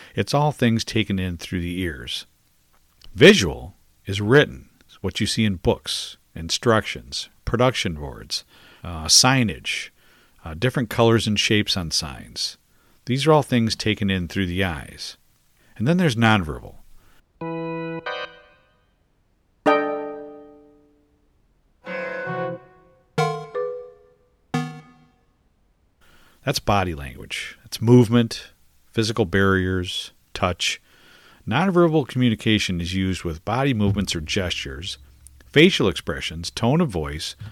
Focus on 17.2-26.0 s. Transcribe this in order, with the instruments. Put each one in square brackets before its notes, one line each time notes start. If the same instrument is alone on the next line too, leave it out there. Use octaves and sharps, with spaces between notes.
[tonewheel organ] E3 B4
B4 C5 D5 D#5 F#5 G5
[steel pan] D4 A4 D#5 G5
[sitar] F2 A2 F#3 [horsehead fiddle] B4 C5
[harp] C3 E3 F3 [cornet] F#4
[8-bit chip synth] D#3 A#4 F#5 [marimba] A4 F5 C6
[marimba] G#4 B4 D6
[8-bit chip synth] D#3 B3